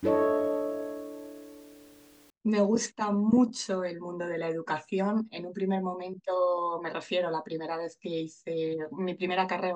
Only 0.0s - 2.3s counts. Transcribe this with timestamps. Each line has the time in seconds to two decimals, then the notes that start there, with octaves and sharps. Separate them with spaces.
0.03 D4 E4 A4 C#5 D#5